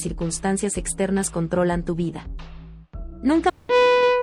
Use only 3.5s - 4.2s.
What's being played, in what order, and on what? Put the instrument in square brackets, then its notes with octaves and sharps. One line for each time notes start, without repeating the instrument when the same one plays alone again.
[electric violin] B4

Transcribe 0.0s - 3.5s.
circunstancias externas controlan tu vida. Nunca